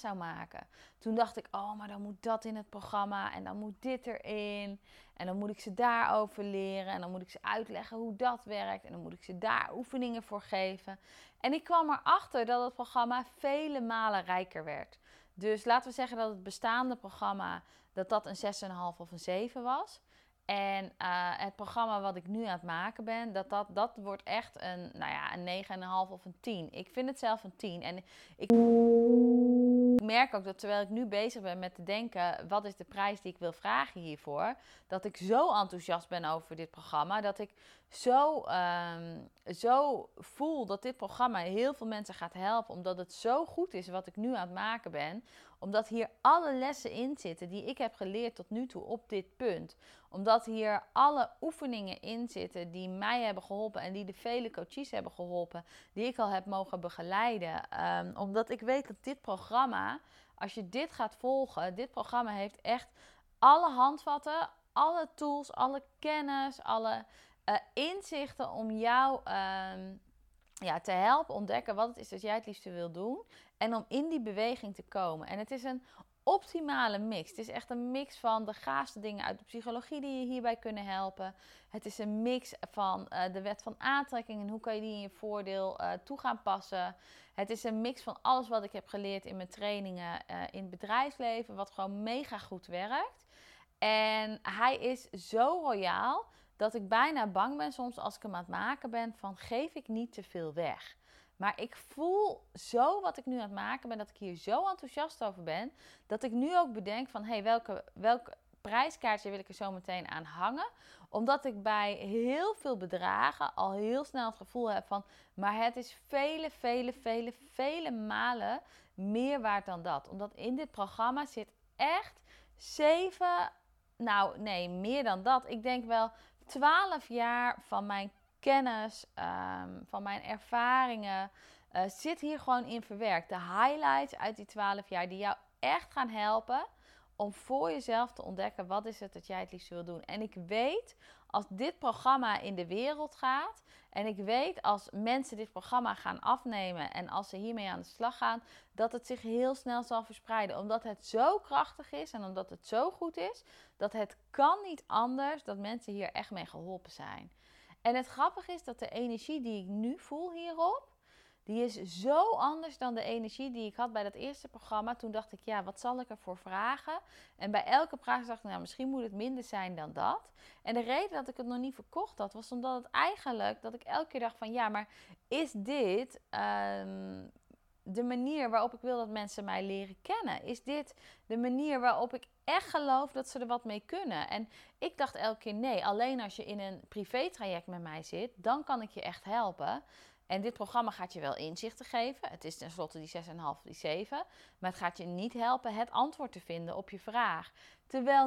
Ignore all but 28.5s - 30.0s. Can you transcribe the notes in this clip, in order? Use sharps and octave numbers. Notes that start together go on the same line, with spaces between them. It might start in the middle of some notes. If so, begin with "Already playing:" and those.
Already playing: A#3
B3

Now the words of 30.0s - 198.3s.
merk ook dat terwijl ik nu bezig ben met te denken, wat is de prijs die ik wil vragen hiervoor, dat ik zo enthousiast ben over dit programma, dat ik zo, um, zo voel dat dit programma heel veel mensen gaat helpen, omdat het zo goed is wat ik nu aan het maken ben. Omdat hier alle lessen in zitten die ik heb geleerd tot nu toe op dit punt. Omdat hier alle oefeningen in zitten die mij hebben geholpen en die de vele coaches hebben geholpen, die ik al heb mogen begeleiden. Um, omdat ik weet dat dit programma, als je dit gaat volgen, dit programma heeft echt alle handvatten, alle tools, alle kennis, alle uh, inzichten om jou uh, ja, te helpen ontdekken wat het is dat jij het liefste wil doen. En om in die beweging te komen. En het is een optimale mix. Het is echt een mix van de gaafste dingen uit de psychologie die je hierbij kunnen helpen. Het is een mix van uh, de wet van aantrekking en hoe kan je die in je voordeel uh, toe gaan passen. Het is een mix van alles wat ik heb geleerd in mijn trainingen uh, in het bedrijfsleven, wat gewoon mega goed werkt. En hij is zo royaal dat ik bijna bang ben soms als ik hem aan het maken ben van geef ik niet te veel weg. Maar ik voel zo wat ik nu aan het maken ben, dat ik hier zo enthousiast over ben, dat ik nu ook bedenk van hé, hey, welke, welke prijskaartje wil ik er zo meteen aan hangen. Omdat ik bij heel veel bedragen al heel snel het gevoel heb van, maar het is vele, vele, vele, vele malen meer waard dan dat. Omdat in dit programma zit echt zeven, nou nee, meer dan dat. Ik denk wel 12 jaar van mijn kennis, um, van mijn ervaringen, uh, zit hier gewoon in verwerkt. De highlights uit die 12 jaar die jou echt gaan helpen om voor jezelf te ontdekken wat is het dat jij het liefst wil doen. En ik weet als dit programma in de wereld gaat en ik weet als mensen dit programma gaan afnemen en als ze hiermee aan de slag gaan, dat het zich heel snel zal verspreiden. Omdat het zo krachtig is en omdat het zo goed is, dat het kan niet anders dat mensen hier echt mee geholpen zijn. En het grappige is dat de energie die ik nu voel hierop, die is zo anders dan de energie die ik had bij dat eerste programma. Toen dacht ik, ja, wat zal ik ervoor vragen? En bij elke vraag dacht ik, nou, misschien moet het minder zijn dan dat. En de reden dat ik het nog niet verkocht had, was omdat het eigenlijk, dat ik elke keer dacht van, ja, maar is dit um, de manier waarop ik wil dat mensen mij leren kennen? Is dit de manier waarop ik echt geloof dat ze er wat mee kunnen? En ik dacht elke keer nee, alleen als je in een privé-traject met mij zit, dan kan ik je echt helpen. En dit programma gaat je wel inzichten geven. Het is tenslotte die 6,5, die 7. Maar het gaat je niet helpen het antwoord te vinden op je vraag. Terwijl